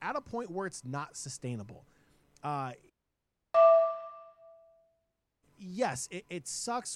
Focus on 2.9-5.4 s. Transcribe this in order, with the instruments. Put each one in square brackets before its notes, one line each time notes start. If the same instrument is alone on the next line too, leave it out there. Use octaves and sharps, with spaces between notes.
[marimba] E5 D6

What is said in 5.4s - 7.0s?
yes, it, it sucks